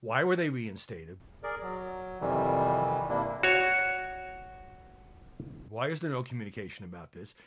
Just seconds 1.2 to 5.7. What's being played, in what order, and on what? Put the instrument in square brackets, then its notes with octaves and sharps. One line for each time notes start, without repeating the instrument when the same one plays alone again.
[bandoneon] G#4 A#4 D5
F#3
F2 C3 D#3 E3 G3
G2 C3 G3 A#3 D4 E4
[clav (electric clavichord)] F#4 C#5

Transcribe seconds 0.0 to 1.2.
Why were they reinstated?